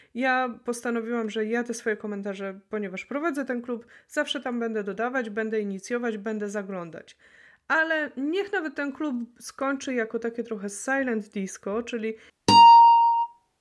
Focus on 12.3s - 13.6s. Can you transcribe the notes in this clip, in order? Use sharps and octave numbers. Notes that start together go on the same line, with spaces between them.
A#5